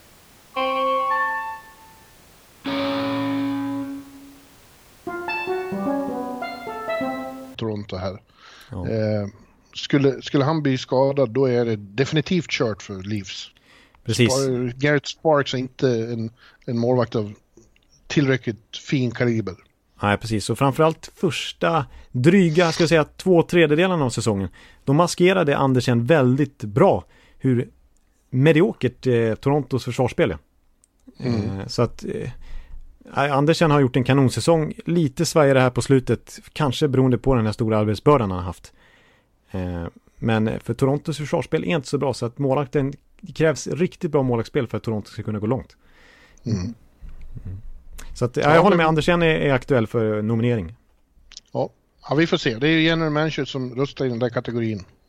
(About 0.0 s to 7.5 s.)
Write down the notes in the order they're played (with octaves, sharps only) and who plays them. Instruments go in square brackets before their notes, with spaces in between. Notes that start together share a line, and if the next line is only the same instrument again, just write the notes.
[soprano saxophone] C4 [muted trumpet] C#6
[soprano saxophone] A5
[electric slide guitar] C#4 A4 C#5 A#5
[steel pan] F4
A5
F#4
G3
C#4
B3
F5
A4
E5
C4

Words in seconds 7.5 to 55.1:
Toronto här. Ja. Eh, skulle, skulle han bli skadad då är det definitivt kört för Leafs. Precis. Spar- Garrett Sparks är inte en, en målvakt av tillräckligt fin kaliber. Nej, precis. Och framförallt första dryga, ska jag säga, två tredjedelarna av säsongen. Då maskerade Andersen väldigt bra hur mediokert eh, Torontos försvarsspel är. Eh, så att eh, Andersen har gjort en kanonsäsong. Lite svajade det här på slutet, kanske beroende på den här stora arbetsbördan han har haft. Eh, men för Torontos försvarsspel är inte så bra, så att målvakten, det krävs riktigt bra målvaktsspel för att Toronto ska kunna gå långt. Mm. Så att, ja, jag håller med, Andersen är, är aktuell för nominering. Ja. ja, vi får se. Det är general manager som röstar i den där kategorin.